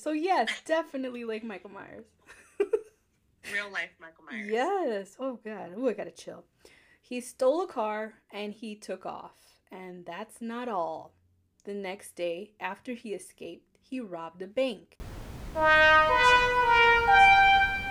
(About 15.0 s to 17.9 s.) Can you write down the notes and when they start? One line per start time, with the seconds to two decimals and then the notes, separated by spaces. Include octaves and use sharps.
15.56 D#4
16.09 B4
16.63 A#4
17.07 G5